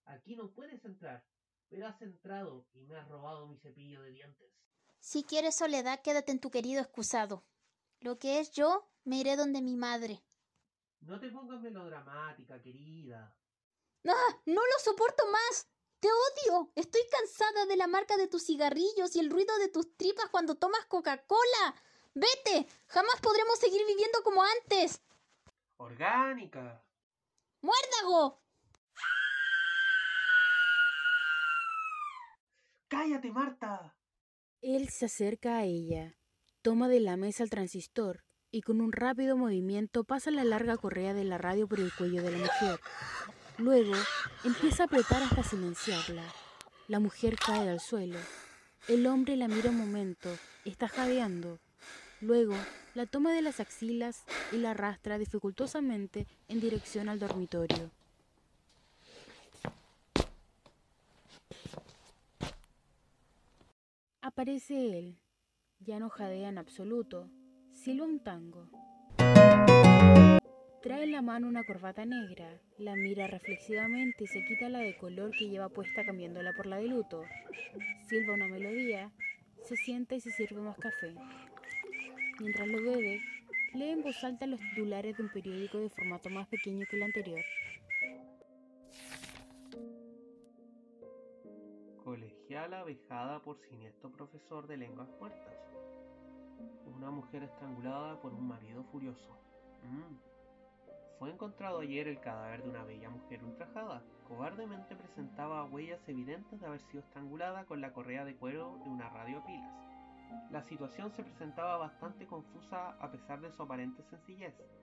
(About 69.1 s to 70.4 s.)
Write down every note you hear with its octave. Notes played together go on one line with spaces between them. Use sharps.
B2 B4
G#3 D#5
B2
B2 B4
F#3 G#4
F#2
F#3 D#4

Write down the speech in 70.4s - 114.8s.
Trae en la mano una corbata negra, la mira reflexivamente y se quita la de color que lleva puesta cambiándola por la de luto. Silba una melodía, se sienta y se sirve más café. Mientras lo bebe, lee en voz alta los titulares de un periódico de formato más pequeño que el anterior. Colegiala vejada por siniestro profesor de lenguas muertas. Una mujer estrangulada por un marido furioso. Mm. Fue encontrado ayer el cadáver de una bella mujer ultrajada. Cobardemente presentaba huellas evidentes de haber sido estrangulada con la correa de cuero de una radio pilas. La situación se presentaba bastante confusa a pesar de su aparente sencillez.